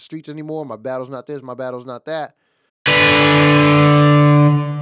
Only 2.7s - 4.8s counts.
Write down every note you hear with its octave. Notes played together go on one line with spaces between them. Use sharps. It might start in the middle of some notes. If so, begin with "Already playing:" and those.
D3 B4